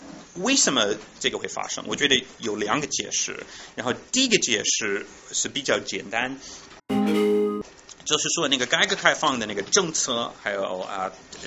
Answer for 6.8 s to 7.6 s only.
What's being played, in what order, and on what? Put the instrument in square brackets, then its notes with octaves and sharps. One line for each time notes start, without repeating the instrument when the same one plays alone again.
[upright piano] G#3 C4 [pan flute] G#4
[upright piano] C4 D#4 [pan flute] A#4
[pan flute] G#4